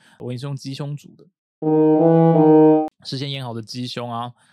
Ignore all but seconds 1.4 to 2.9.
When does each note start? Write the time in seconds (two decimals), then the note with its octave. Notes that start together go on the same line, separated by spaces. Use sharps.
1.62 D#3
1.98 E3
2.34 D#3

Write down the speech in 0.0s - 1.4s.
我是用鸡胸煮的，